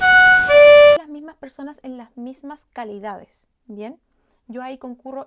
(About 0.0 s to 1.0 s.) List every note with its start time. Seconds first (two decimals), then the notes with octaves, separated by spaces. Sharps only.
0.01 F#5
0.49 D5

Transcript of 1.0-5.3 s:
las mismas personas en las mismas calidades. Bien, yo ahí concurro